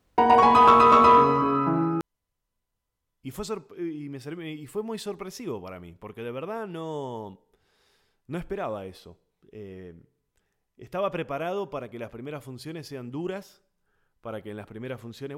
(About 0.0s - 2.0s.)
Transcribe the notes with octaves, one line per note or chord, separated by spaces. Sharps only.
A#3 F#5 A#5
F#5 A#5
C#6
A#3 G#5 B5
B5 D#6
A#3 C#6 E6
B5 D#6
A#3 C#6 E6
B5 D#6
C#3
C#3
E3